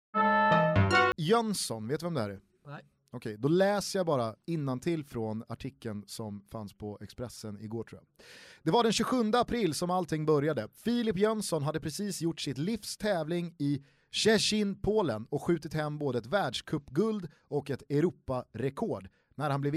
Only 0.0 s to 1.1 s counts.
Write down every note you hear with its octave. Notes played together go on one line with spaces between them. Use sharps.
A2 G#3 A4
E3 D#5
G2
B3 F4 F#4 F#5 F6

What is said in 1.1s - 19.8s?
Jönsson, vet du vem det här är? Nej. Okej, då läser jag bara innantill från artikeln som fanns på Expressen igår tror jag. Det var den 27 april som allting började. Filip Jönsson hade precis gjort sitt livs tävling i Szczecin, Polen och skjutit hem både ett världscupguld och ett Europarekord när han blev